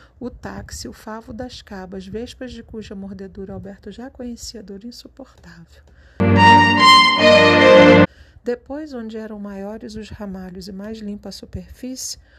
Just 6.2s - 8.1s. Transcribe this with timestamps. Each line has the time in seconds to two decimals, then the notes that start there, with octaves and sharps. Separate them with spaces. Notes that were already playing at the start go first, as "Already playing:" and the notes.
Already playing: G2 F3 A#3 D4
6.37 A#5
6.78 C6
7.18 G2 F3 A#3 D4 D#5
7.59 C5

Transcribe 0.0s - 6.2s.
o táxi, o favo das cabas, vespas de cuja mordedura Alberto já conhecia dor insuportável.